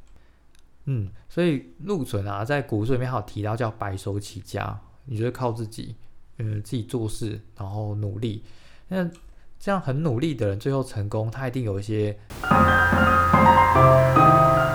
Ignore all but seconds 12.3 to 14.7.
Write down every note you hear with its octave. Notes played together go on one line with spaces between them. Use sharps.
F6
F2 D#6
G6
F6
F2
F6
D#6
F2 C6
A#5
C6
C3 D6
D#3 D#6
F6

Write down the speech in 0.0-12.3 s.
嗯，所以禄存啊，在古书里面还有提到叫白手起家，你就是靠自己，嗯，自己做事，然后努力。那这样很努力的人，最后成功，他一定有一些，